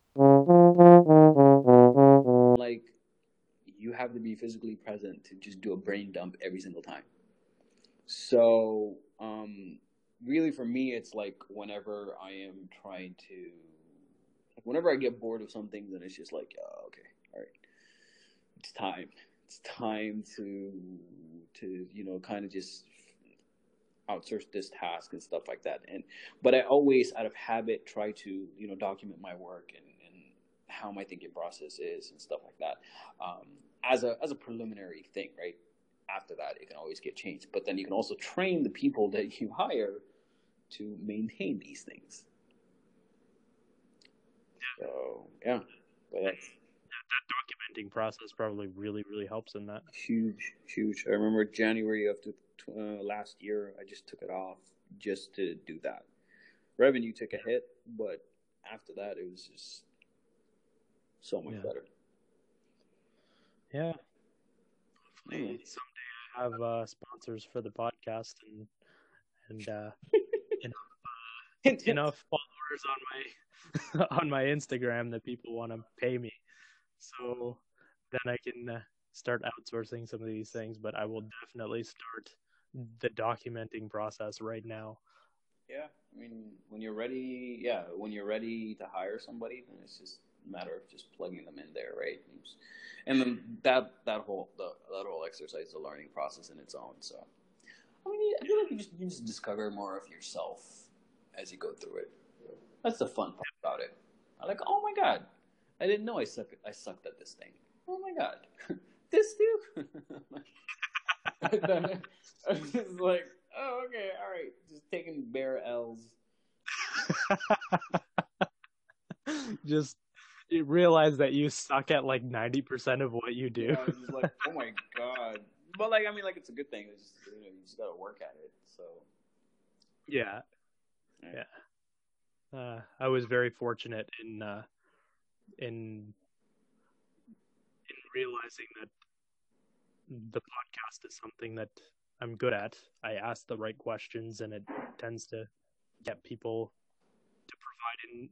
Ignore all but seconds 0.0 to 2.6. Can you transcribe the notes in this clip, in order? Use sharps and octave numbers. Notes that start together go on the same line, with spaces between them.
C#3
F3
F3
D#3
C#3
B2
C#3
B2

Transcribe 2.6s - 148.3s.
like you have to be physically present to just do a brain dump every single time. So um, really for me it's like whenever I am trying to like whenever I get bored of something then it's just like oh, okay, all right. It's time it's time to to you know kind of just outsource this task and stuff like that and but i always out of habit try to you know document my work and and how my thinking process is and stuff like that um, as a as a preliminary thing, right? After that, it can always get changed. But then you can also train the people that you hire to maintain these things. So yeah, but that's that documenting process probably really really helps in that. Huge, huge. I remember January of the, uh, last year, I just took it off just to do that. Revenue took a hit, but after that, it was just so much Yeah. better. Yeah. Hopefully someday I have uh, sponsors for the podcast and and uh, enough followers on my on my Instagram that people want to pay me. So then I can uh, start outsourcing some of these things, but I will definitely start the documenting process right now. Yeah, I mean, when you're ready, yeah, when you're ready to hire somebody, then it's just matter of just plugging them in there, right? And then that that whole the, that whole exercise is a learning process in its own. So, I mean, I feel like you just you just discover more of yourself as you go through it. That's the fun part about it. I'm like, oh my god, I didn't know I suck I sucked at this thing. Oh my god, this too. I was just like, oh okay, all right, just taking bare L's. Just you realize that you suck at like 90% of what you do. Yeah, I was just like, oh my god. But like, I mean, like, it's a good thing. It's just, you know, you just gotta work at it. So Yeah. Yeah. Yeah. Uh, I was very fortunate in uh, in in realizing that the podcast is something that I'm good at. I ask the right questions, and it tends to get people to provide